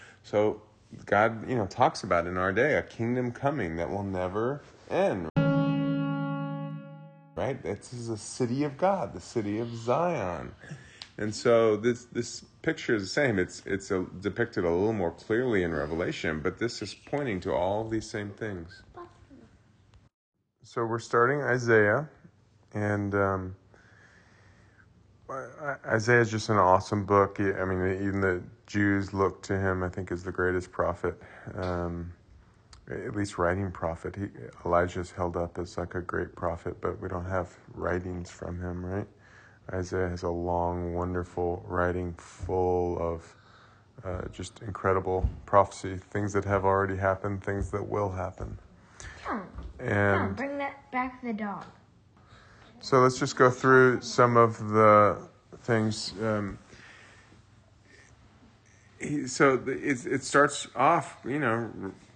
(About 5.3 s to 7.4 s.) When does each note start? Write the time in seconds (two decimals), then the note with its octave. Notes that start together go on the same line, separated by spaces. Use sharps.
5.36 D#3 E3 G#3 C#4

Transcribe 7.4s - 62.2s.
right? This is a city of God, the city of Zion. And so this this picture is the same. It's it's a, depicted a little more clearly in Revelation, but this is pointing to all these same things. So we're starting Isaiah, and um, Isaiah is just an awesome book. I mean, even the Jews look to him, I think, as the greatest prophet, um, at least writing prophet. He, Elijah's held up as like a great prophet, but we don't have writings from him, right? Isaiah has a long, wonderful writing full of uh, just incredible prophecy, things that have already happened, things that will happen. Come, and come, bring that back the dog. So let's just go through some of the things. Um, so it, it starts off, you know,